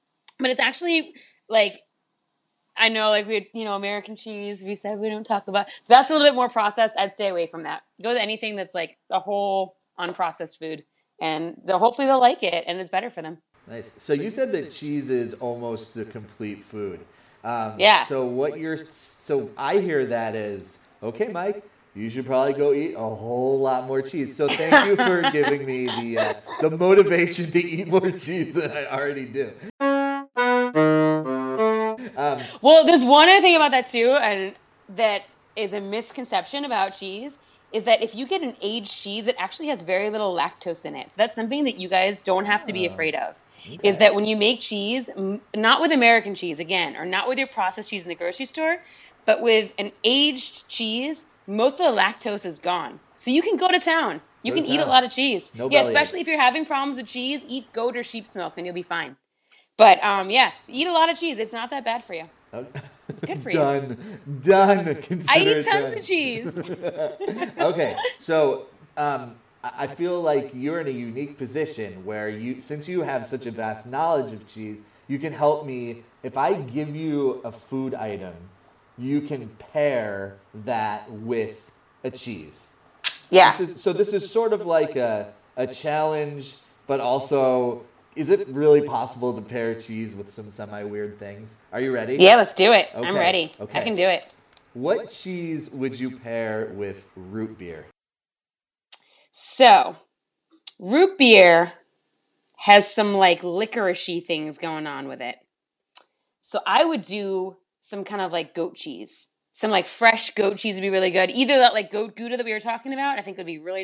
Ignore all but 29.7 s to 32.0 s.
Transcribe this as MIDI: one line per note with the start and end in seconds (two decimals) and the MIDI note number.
29.81 30.19 61
30.37 30.65 59
30.76 31.19 51
31.25 31.53 48
31.57 31.89 57